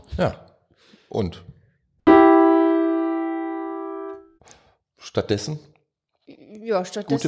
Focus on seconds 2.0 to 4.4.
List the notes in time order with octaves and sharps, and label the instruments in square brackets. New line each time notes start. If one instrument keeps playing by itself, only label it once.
[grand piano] E4 G4